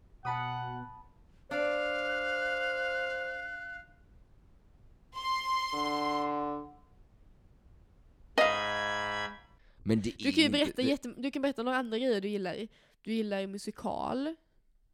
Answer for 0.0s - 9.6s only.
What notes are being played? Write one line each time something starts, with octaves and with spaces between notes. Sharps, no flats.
B2 F#5 A5 B5 D#6
D4 C5 F5 F#6
C6
D3
G#2 D#5 F5 B5 G#6